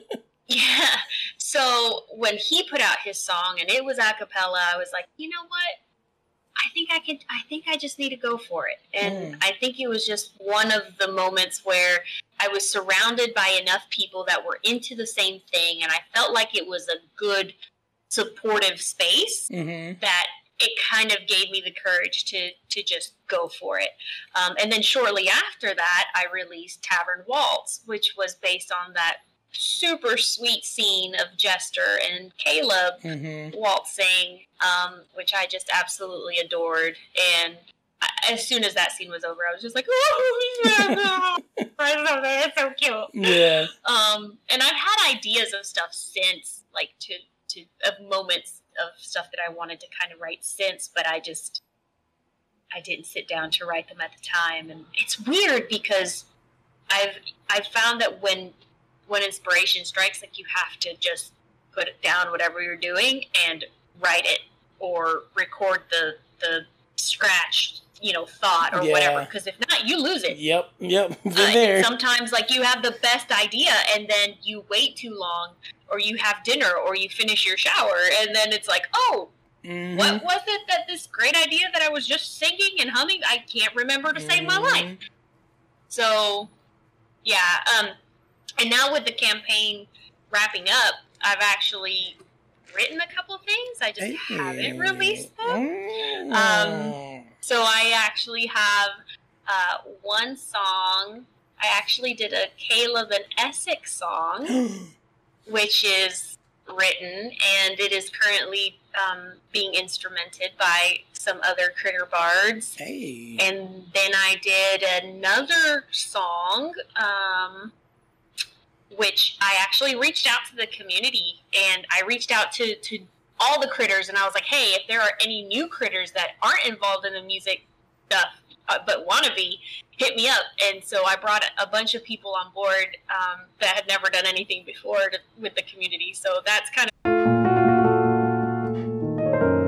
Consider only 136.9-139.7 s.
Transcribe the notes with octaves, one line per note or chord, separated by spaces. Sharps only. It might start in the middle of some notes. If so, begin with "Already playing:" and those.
A3 F4
A#2
A#2 F#4
F4
A#2 F#4
F#4
A#2 A4
A#2
A#2
A#2
A3
A3
D#3
D#5
D#3 C#5
C5
F#2 A#4